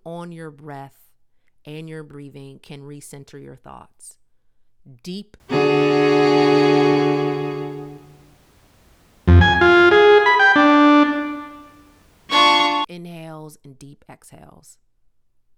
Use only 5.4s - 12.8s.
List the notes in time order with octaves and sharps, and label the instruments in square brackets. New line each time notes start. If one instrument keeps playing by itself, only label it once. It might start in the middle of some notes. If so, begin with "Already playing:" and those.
[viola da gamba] D3 F#4 G#4
[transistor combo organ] F2
G#5
F4
G#4
B5
G5
D4
[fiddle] D4 F4 [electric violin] C#6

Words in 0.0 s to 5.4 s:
on your breath and your breathing can recenter your thoughts. Deep